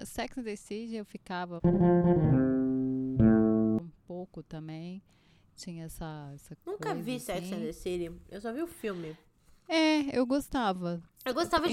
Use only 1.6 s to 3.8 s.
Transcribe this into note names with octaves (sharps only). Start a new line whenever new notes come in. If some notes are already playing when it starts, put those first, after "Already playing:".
F3
G3
F3
F3
D#3
A#2
C3
A2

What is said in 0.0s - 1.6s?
Sex and the City eu ficava